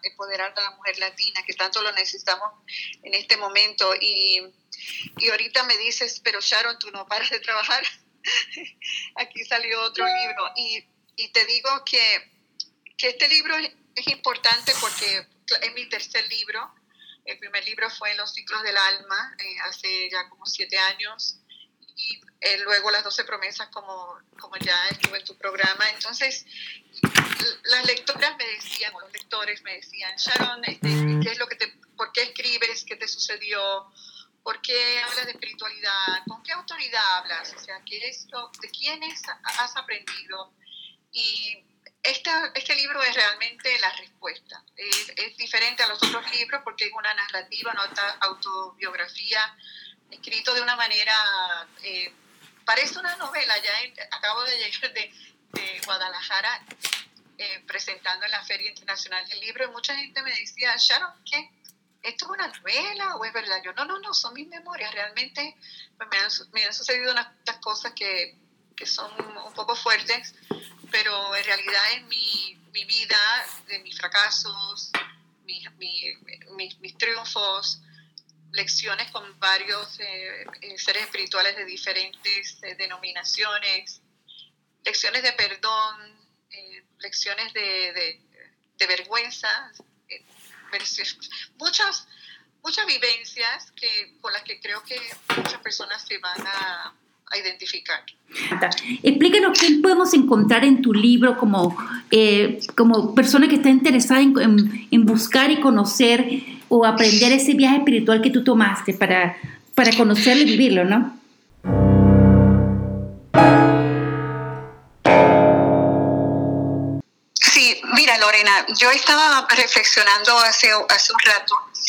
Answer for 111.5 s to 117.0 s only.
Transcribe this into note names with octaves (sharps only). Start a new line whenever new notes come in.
C2 G2
C2 D3 E4 G#5
B1 F2 G#2 C#3 E4